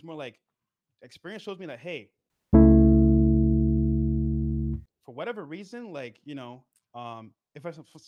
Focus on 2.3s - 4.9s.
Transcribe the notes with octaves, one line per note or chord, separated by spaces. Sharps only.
C#2 C#3 A3 E4